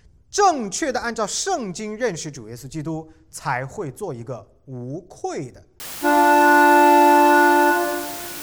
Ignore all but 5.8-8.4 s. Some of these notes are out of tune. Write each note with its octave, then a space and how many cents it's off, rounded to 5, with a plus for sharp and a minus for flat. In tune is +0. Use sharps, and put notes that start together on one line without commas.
D4 +0 F4 +0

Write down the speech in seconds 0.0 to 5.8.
正确的按照圣经认识主耶稣基督，才会做一个无愧的